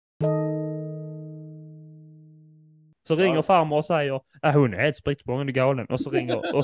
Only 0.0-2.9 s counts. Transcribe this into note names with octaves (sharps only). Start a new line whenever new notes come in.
D#3 A4 D#5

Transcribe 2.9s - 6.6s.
Så ringer Ja. farmor och säger att hon är helt spritt hon är galen. Och så, ringer, och